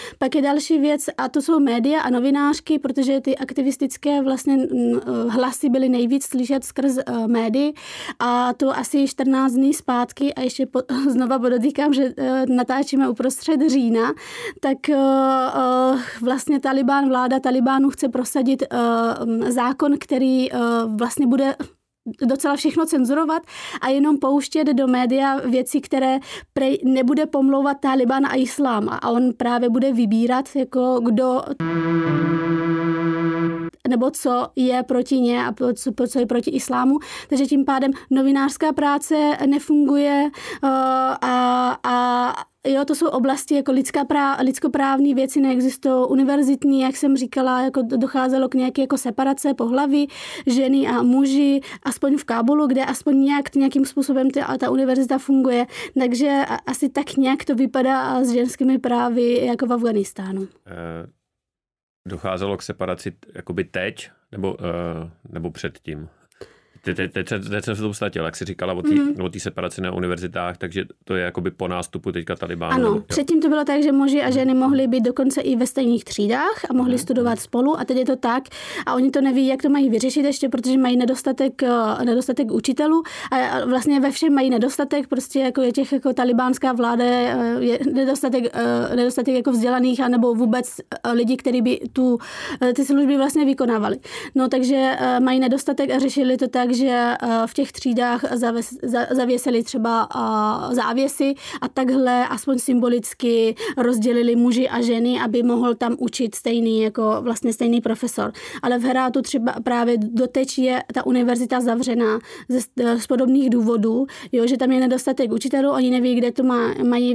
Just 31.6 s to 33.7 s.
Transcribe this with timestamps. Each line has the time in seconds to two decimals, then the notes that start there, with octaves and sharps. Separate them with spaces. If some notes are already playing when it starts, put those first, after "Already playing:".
Already playing: E3
32.06 D3
32.18 E3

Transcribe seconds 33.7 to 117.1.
nebo co je proti ně a co, co je proti islámu. Takže tím pádem novinářská práce nefunguje uh, a, a jo, to jsou oblasti jako lidská práv, lidskoprávní věci neexistují, univerzitní, jak jsem říkala, jako docházelo k nějaké jako separace pohlaví ženy a muži, aspoň v Kábulu, kde aspoň nějak, nějakým způsobem ta, ta univerzita funguje, takže asi tak nějak to vypadá s ženskými právy jako v Afganistánu. Eh, docházelo k separaci jakoby teď, nebo, uh, nebo předtím? Teď, teď, teď, teď jsem se to ustatil, jak jsi říkala o té mm. separaci na univerzitách, takže to je jakoby po nástupu teďka Talibánu. Ano, jo. předtím to bylo tak, že muži a ženy mohli být dokonce i ve stejných třídách a mohli mm. studovat spolu a teď je to tak a oni to neví, jak to mají vyřešit ještě, protože mají nedostatek, eh, nedostatek učitelů a vlastně ve všem mají nedostatek, prostě jako je těch jako talibánská vláda, eh, je nedostatek, eh, nedostatek jako vzdělaných a nebo vůbec lidí, kteří by tu, ty služby vlastně vykonávali. No takže mají nedostatek a řešili to tak, že eh, v těch třídách zavěsili třeba eh, závěsy a takhle aspoň symbolicky rozdělili muži a ženy, aby mohl tam učit stejný, jako vlastně stejný profesor. Ale v Herátu třeba právě doteď je ta univerzita zavřená z, z podobných důvodů, jo, že tam je nedostatek učitelů, oni neví, kde to má, mají